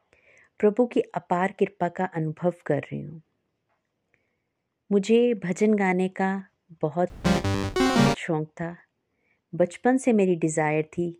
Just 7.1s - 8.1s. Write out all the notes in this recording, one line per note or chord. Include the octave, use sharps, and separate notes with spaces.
C#2 F3 G3
G2
C4 F#4
C#3 G3 A#3